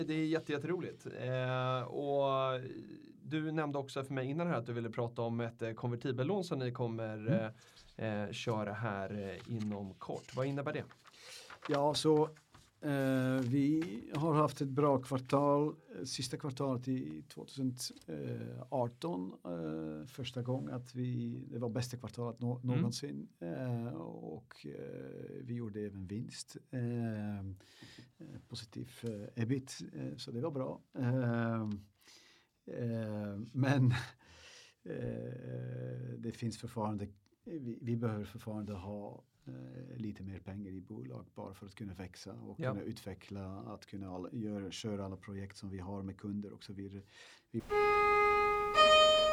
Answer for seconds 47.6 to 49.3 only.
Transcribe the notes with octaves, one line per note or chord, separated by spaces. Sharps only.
G#4
D#5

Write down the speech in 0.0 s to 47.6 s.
det är jätte, jätteroligt. Eh, och du nämnde också för mig innan här att du ville prata om ett eh, konvertibellån som ni kommer Mm. eh, eh, köra här inom kort. Vad innebär det? Ja, så Eh, vi har haft ett bra kvartal, eh, sista kvartalet i 2018. Eh, första gången att vi, det var bästa kvartalet nå, Mm. någonsin eh, och eh, vi gjorde även vinst. Positiv ebit, så det var bra. Men det finns fortfarande, vi, vi behöver fortfarande ha lite mer pengar i bolag bara för att kunna växa och Ja. kunna utveckla, att kunna all, göra, köra alla projekt som vi har med kunder och så vidare. Vi